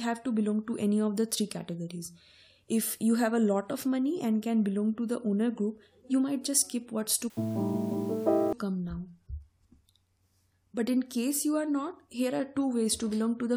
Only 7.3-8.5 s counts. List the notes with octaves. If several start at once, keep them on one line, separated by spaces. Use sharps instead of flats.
A2
G3 D#4
A2
G3 D#4
A3
E4 G4 D#5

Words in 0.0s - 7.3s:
have to belong to any of the three categories. If you have a lot of money and can belong to the owner group, you might just skip what's to